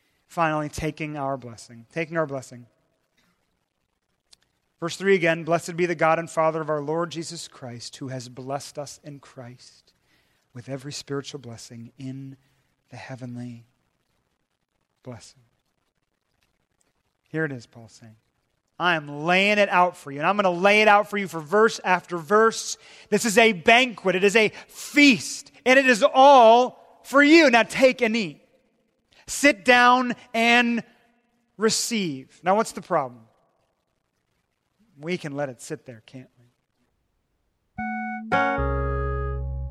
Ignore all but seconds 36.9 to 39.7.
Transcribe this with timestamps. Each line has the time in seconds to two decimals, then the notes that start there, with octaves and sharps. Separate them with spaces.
37.78 A3 F#5
38.32 C#4 A#4 F#5
38.58 C2 G#4